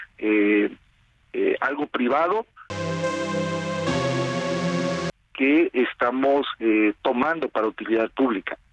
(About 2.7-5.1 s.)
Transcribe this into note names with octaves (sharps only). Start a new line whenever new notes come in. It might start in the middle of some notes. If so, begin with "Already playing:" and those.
Already playing: G2 E3 C5
C5
E2 C3 F3 C#5